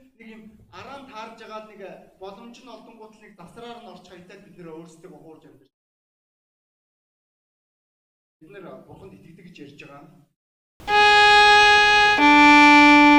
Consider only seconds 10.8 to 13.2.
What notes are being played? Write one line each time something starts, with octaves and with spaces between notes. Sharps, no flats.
G#4
D4